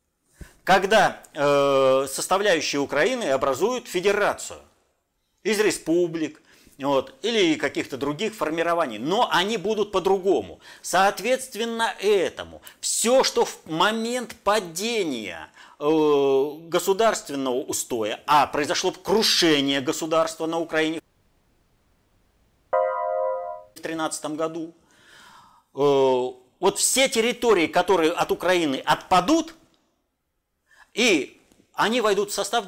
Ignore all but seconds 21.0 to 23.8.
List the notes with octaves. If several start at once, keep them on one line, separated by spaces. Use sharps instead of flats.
C5 D#5 F5 B5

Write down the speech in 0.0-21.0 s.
когда э, составляющие Украины образуют федерацию из республик, вот, или каких-то других формирований, но они будут по-другому. Соответственно этому, все, что в момент падения э, государственного устоя, а произошло крушение государства на Украине